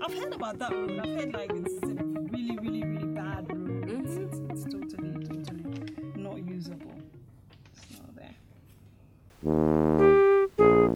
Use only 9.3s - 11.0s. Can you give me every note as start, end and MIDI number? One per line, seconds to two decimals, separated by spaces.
9.44 10.14 39
9.98 10.44 67
10.58 10.92 34
10.58 10.86 68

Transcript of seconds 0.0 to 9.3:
I've heard about that road. I've heard like it's a really, really, really bad road. Mm-hmm. It's, it's, it's totally, totally not usable. So there.